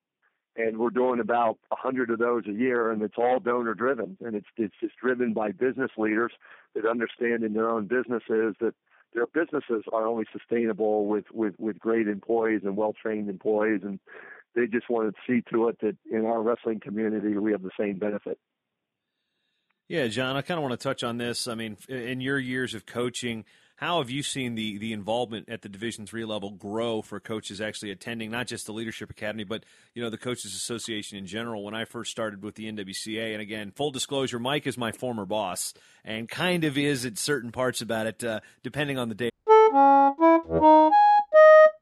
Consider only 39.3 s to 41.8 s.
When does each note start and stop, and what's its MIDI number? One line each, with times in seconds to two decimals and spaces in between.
39.49 39.67 69
39.72 40.08 61
40.20 40.36 64
40.46 40.58 40
40.60 40.88 63
40.91 41.18 80
41.34 41.65 75